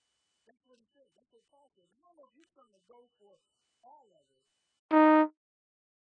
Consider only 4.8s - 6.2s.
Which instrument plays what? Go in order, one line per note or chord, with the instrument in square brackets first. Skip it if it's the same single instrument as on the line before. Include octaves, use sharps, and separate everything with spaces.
[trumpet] D#4